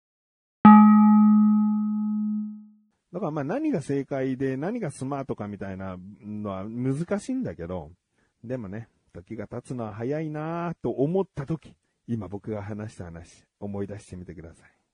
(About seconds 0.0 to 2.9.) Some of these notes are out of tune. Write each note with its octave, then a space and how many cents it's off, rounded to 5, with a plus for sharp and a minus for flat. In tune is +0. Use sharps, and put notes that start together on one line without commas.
G#3 +35